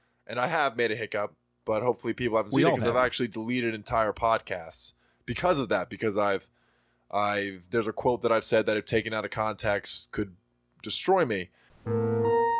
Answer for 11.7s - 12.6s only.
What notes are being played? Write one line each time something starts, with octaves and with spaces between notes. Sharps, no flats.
A2 A#3 B3 A#4
A#5